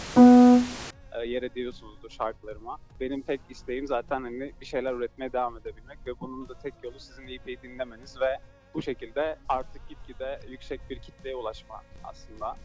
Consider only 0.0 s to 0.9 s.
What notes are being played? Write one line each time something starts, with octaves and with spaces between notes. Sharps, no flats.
B3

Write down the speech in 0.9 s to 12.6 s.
e, yer ediyorsunuzdur şarkılarıma. Benim tek isteğim zaten hani bir şeyler üretmeye devam edebilmek ve bunun da tek yolu sizin EP'yi dinlemeniz ve bu şekilde artık gitgide yüksek bir kitleye ulaşma aslında.